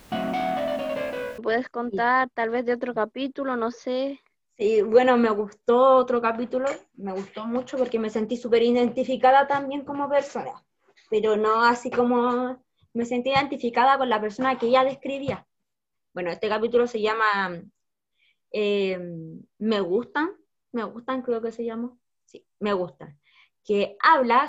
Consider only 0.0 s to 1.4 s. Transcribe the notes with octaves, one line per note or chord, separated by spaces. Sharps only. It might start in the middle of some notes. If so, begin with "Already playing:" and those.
F#3 A3 C4 D#4 E5 F#5
E5 F#5
D5 E5
D5
C#5 D#5
C#5
C5 D5
B4 C#5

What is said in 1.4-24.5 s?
puedes contar tal vez de otro capítulo? No sé. Sí, bueno, me gustó otro capítulo, me gustó mucho porque me sentí súper identificada también como persona, pero no así como me sentí identificada con la persona que ella describía. Bueno, este capítulo se llama eh, Me gustan, me gustan creo que se llama, sí, me gustan, que habla